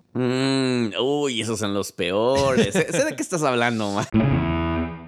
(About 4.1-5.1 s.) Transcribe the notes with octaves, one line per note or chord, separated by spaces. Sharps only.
A2
C#3
E2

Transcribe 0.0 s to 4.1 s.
Mm, uy, esos son los peores. sé, de qué estás hablando, man.